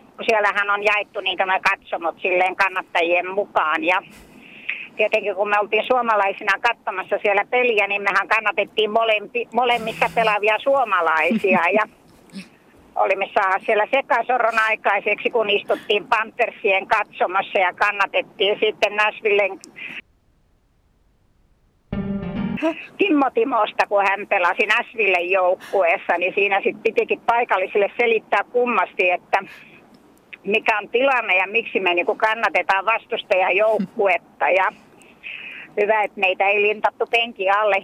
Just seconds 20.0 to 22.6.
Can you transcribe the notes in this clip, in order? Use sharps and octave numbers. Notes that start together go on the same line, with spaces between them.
G3
F3
G3 G#3 A#3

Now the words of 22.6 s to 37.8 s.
Kimmo Timosta, kun hän pelasi Nashvillen joukkueessa, niin siinä sitten pitikin paikallisille selittää kummasti, että mikä on tilanne ja miksi me niinku kannatetaan vastustajajoukkuetta ja hyvä, että meitä ei lintattu penki alle